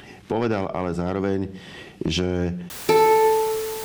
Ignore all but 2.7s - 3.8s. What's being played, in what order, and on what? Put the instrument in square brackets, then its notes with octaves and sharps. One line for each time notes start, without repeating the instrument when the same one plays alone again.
[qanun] A4